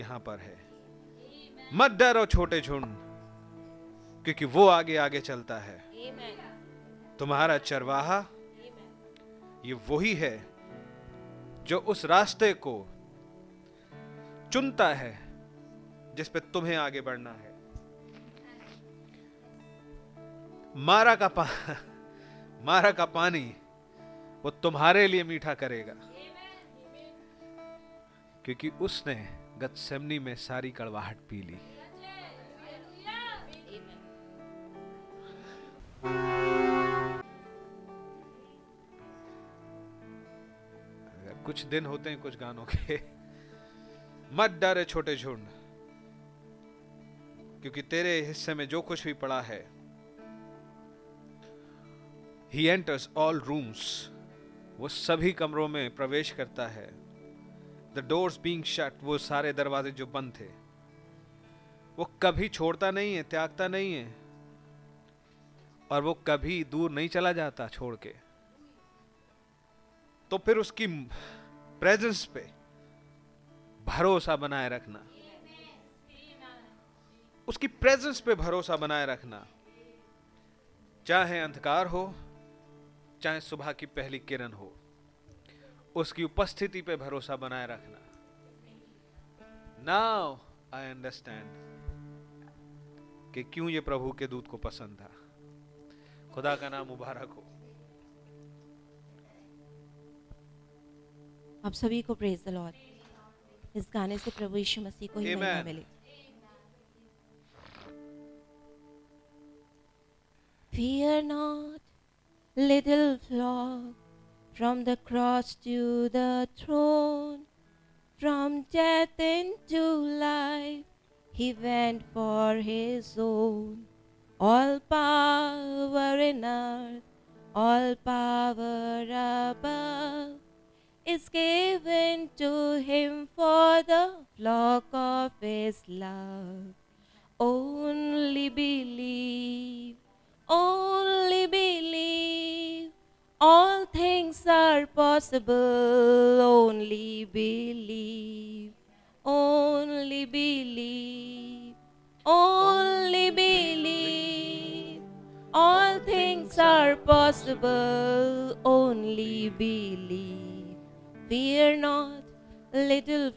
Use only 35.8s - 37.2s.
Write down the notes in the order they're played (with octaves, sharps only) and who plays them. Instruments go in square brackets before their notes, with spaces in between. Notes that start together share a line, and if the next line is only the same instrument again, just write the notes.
[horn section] C3 F#4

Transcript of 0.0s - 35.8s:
यहाँ पर है। मत डरो छोटे झुंड, क्योंकि वो आगे आगे चलता है। तुम्हारा चरवाहा, ये वही है जो उस रास्ते को चुनता है, जिस पे तुम्हें आगे बढ़ना है। मारा का पा, मारा का पानी वो तुम्हारे लिए मीठा करेगा। क्योंकि उसने गतसेमनी में सारी कड़वाहट पी ली।